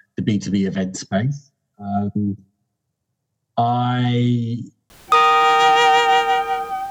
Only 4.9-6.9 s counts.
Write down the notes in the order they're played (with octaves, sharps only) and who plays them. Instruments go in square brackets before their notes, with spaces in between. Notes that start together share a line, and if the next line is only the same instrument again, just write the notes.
[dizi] A#4 [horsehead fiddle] G5 [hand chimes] D#6